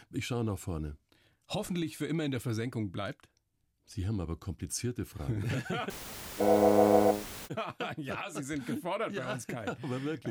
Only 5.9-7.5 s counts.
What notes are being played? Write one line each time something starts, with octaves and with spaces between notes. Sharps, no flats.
G#2 B4 E5 F#5